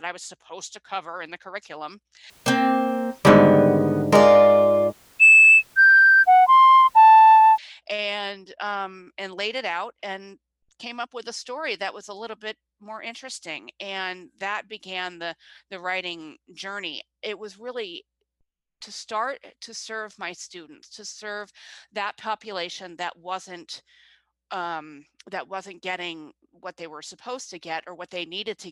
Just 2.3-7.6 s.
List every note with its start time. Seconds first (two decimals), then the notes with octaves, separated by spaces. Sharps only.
2.46 A#3 C4
3.25 G#2 D3 D#3 G3 B3
4.12 G#3 F4 A#4 D5
5.20 E7
5.77 G6
6.27 F#5
6.48 C6
6.95 A5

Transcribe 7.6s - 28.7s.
and um and laid it out and came up with a story that was a little bit more interesting and that began the the writing journey. It was really to start to serve my students to serve that population that wasn't um, that wasn't getting what they were supposed to get or what they needed to